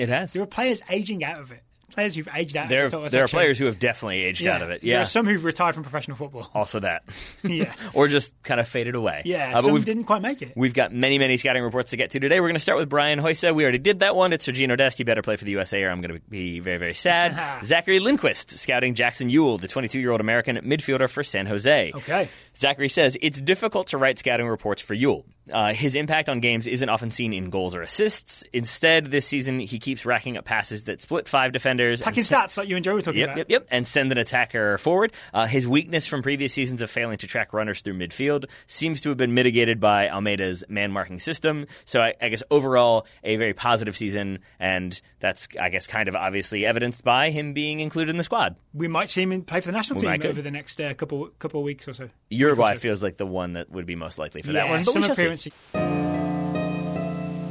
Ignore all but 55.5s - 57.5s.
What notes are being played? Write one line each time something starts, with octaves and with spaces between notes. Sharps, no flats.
F2 D3 F3 D#5
E5
D#5
E5